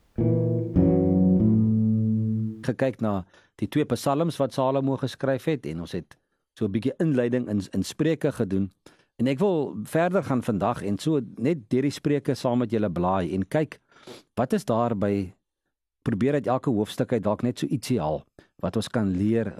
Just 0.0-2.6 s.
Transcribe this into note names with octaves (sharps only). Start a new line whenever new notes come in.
A#2 E3
F#2 E3 F#3
A2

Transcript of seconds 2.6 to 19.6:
gekyk na die twee psalms wat Salomo geskryf het en ons het so 'n bietjie inleiding in in Spreuke gedoen. En ek wil verder gaan vandag en so net deur die Spreuke saam met julle blaai en kyk wat is daar by probeer uit elke hoofstuk uit dalk net so ietsie haal wat ons kan leer